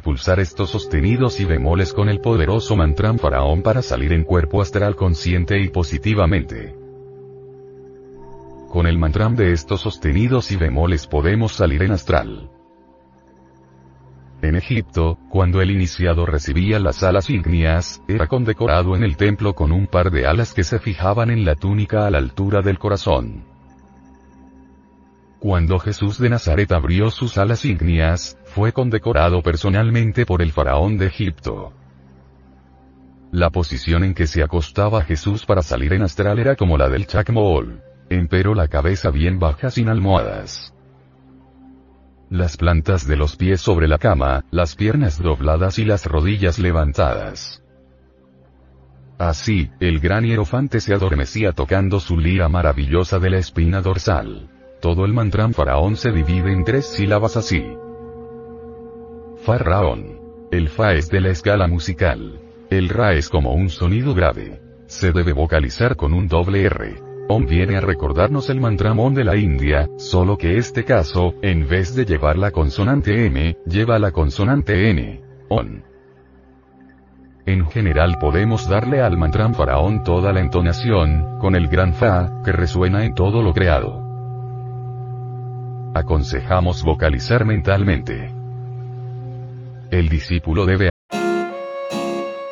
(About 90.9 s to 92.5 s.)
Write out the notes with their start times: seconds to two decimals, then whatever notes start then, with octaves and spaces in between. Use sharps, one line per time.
91.11 C#2 C#3 F3 A#3 F4
91.52 C#5
91.90 C#2 C#3 F3 A#3